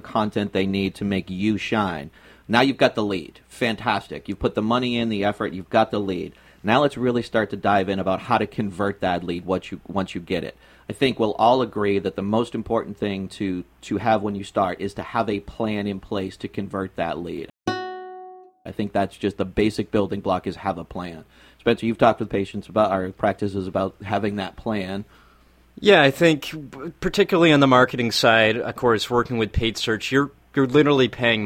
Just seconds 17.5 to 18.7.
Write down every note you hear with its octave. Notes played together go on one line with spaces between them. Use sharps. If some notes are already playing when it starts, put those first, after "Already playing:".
F#4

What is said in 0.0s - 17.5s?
content they need to make you shine. Now you've got the lead. Fantastic. You've put the money in, the effort, you've got the lead. Now let's really start to dive in about how to convert that lead once you, once you get it. I think we'll all agree that the most important thing to, to have when you start is to have a plan in place to convert that lead.